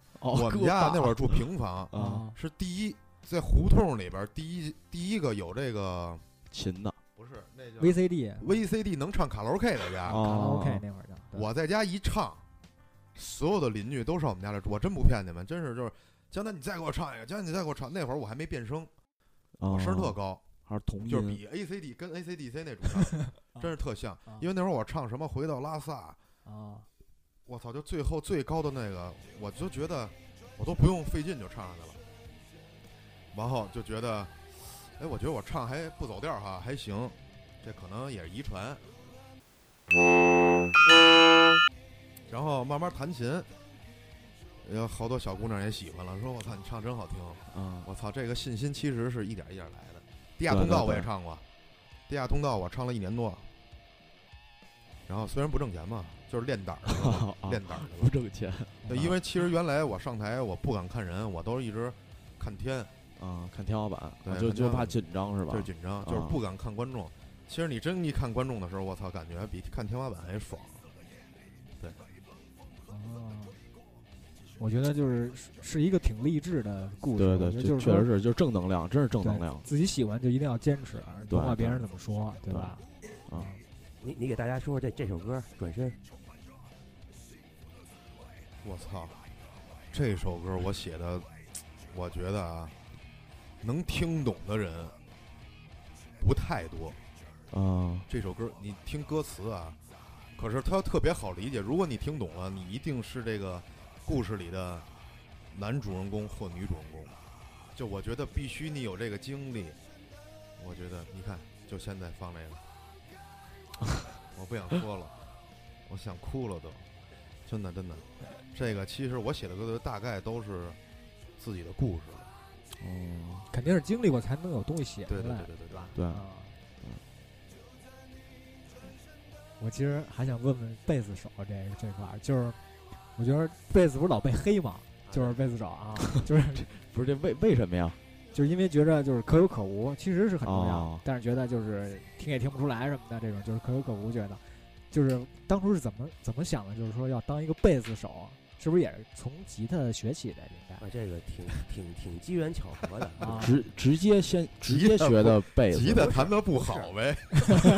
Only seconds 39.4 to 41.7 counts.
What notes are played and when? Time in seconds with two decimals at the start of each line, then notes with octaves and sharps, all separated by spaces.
39.91 F2 E7
40.74 D#6 F6 D#7
40.89 E3 A6 F#7